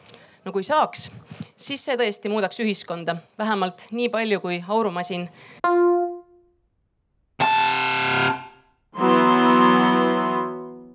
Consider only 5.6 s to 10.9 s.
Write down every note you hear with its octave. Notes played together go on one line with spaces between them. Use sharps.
F4
C3 A5
E3 F#3 B3 E4 C6